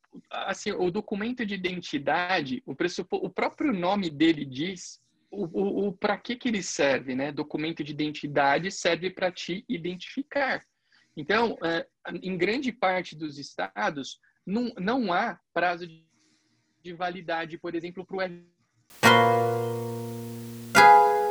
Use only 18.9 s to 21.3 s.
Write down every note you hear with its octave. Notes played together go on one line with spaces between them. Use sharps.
A#2 A#3 F#4 A#4 B4 C6
G#4 B4 F5